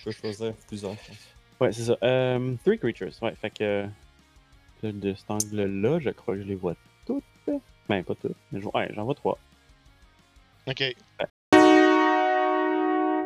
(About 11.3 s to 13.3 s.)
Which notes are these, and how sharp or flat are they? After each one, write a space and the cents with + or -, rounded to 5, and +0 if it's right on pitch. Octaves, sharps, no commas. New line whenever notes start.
D#4 -5 F#4 +0 A4 +0